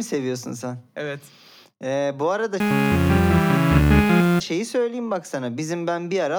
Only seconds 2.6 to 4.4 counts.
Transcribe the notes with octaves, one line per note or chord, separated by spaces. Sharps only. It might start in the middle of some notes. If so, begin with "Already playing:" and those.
Already playing: G#3
C#3
F2
G3
E3
C#3
D2
G#3
F3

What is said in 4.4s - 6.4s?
şeyi söyleyeyim bak sana. Bizim ben bir ara